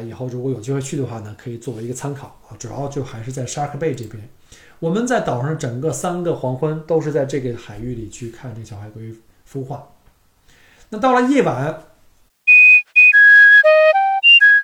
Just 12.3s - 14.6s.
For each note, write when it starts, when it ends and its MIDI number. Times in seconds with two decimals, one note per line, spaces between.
12.48 12.77 99
12.96 13.11 99
13.13 13.61 92
13.64 13.94 75
13.94 14.19 79
14.23 14.38 101
14.41 14.57 92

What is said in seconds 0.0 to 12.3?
以后如果有机会去的话呢，可以作为一个参考啊。主要就还是在 Shark Bay 这边。我们在岛上整个三个黄昏都是在这个海域里去看这小海龟孵化。那到了夜晚，